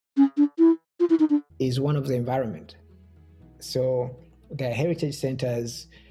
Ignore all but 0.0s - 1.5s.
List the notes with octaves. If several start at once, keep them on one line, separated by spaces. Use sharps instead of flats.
C#4
D4
E4
F4
E4
D#4
D4